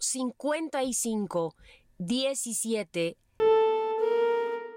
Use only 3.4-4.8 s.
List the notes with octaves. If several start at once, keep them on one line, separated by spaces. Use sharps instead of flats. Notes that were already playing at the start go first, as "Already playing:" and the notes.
Already playing: A4
A#4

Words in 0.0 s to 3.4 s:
55 17